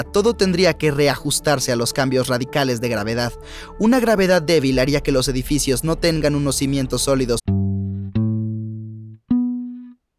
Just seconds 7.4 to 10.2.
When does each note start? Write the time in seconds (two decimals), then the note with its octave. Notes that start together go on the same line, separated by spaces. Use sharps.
7.48 G2
8.15 A2
9.31 B3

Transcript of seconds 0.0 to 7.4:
todo tendría que reajustarse a los cambios radicales de gravedad. Una gravedad débil haría que los edificios no tengan unos cimientos sólidos